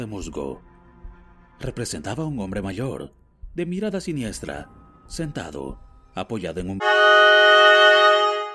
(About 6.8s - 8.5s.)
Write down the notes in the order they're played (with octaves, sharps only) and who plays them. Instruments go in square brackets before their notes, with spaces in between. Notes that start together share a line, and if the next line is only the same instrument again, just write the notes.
[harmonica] F#4 G#4 D#5